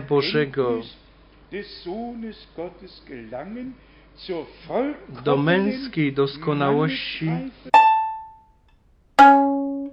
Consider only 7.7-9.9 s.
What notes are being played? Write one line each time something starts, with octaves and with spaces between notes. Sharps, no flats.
A5
C#4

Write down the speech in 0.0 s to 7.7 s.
Bożego, do męskiej doskonałości